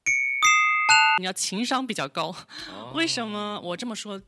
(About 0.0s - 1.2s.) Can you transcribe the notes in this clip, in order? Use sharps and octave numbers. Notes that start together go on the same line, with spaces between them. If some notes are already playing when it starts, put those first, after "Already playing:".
C#7 D7
D#6 C7 E7
A5 F#6 E7 F7